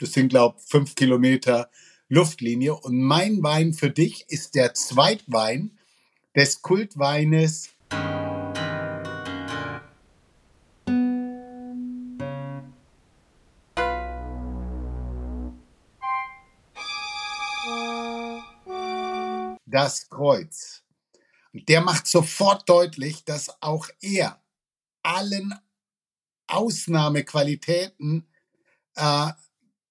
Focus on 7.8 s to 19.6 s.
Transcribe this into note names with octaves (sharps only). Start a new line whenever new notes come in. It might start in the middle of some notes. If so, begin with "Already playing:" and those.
G2 D#3 G#3 B3 C#4
C3 D#3 E3 D#5 B5
F#4
F#2 A#3
A#2 D3 A#4
B3
C#3
B1 F4 B4
G5 C6
G#5 D6 D#6
A#3
A3 F#4 D6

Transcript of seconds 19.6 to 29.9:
Das Kreuz. Und der macht sofort deutlich, dass auch er allen Ausnahmequalitäten äh,